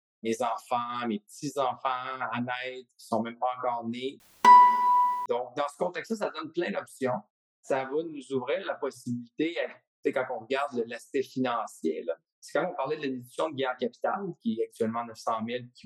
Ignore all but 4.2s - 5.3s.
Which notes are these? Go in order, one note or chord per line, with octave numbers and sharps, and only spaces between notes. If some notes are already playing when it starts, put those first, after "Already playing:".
B5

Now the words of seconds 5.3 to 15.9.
Donc, dans ce contexte-là, ça donne plein d'options. Ça va nous ouvrir la possibilité, quand on regarde l'aspect financier, c'est quand on parlait de l'édition de guerre capital, qui est actuellement 900 000, qui